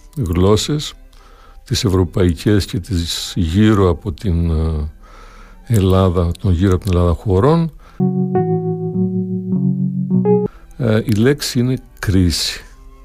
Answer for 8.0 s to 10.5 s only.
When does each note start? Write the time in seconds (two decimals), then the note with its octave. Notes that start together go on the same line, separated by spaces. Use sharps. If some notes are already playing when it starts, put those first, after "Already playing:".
Already playing: C#3 F#3 F#4
8.35 A2 E3 F#4
8.93 A2 F#3
9.52 C#3 F#3
10.11 B2 F#3
10.25 G#4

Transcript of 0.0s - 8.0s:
γλώσσες τις ευρωπαϊκές και τις γύρω από την ε, Ελλάδα, των γύρω από την Ελλάδα χωρών,